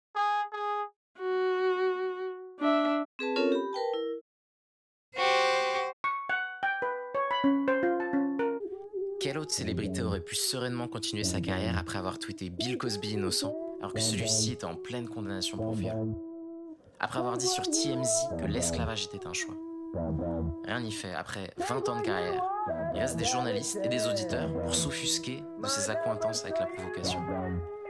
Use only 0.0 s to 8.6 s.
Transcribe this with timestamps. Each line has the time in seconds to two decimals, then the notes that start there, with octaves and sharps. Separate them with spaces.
0.14 G#4
0.53 G#4
1.19 F#4
2.60 D4 E5
3.19 C4 G#4 B4 A5
3.36 C4 C#4 F4 A4 A#4 C#5
3.52 G4 B5
3.73 A#4 B4 G5 A5
3.94 E4 A#4
5.17 F#4 G4 C5
6.04 C#6
6.29 F#5
6.63 G5
6.82 B4
7.15 C#5
7.31 B5
7.44 C#4
7.68 C5
7.83 F4
8.00 A5
8.13 C#4
8.39 A#4